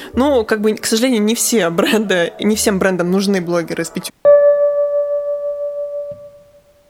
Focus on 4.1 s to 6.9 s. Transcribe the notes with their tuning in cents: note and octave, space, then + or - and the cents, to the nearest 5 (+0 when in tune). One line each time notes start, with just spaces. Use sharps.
D5 -25